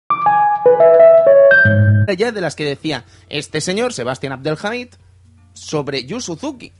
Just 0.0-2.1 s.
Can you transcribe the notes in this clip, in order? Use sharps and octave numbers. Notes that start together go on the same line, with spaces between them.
D6
G#5
B4
E5
E5
C#5
G6
G#2
G#2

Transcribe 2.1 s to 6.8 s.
allá de las que decía este señor, Sebastián Abdelhamid, sobre Yu Suzuki.